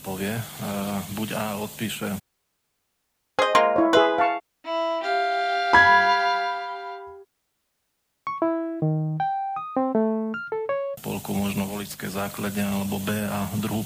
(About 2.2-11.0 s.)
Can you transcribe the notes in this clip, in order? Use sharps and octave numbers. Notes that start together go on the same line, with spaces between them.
G#4 C5 D#5
G#3 A#3 F4 A#5
E4 C#5
G#4 B4 E5 C6
F5 A5 C#6
E4
G4 F5
B5 G#6
C#6
E4
D#3
G5
D#6
C4
A3
F6
A4
C#5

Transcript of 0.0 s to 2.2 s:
povie. E, buď A odpíše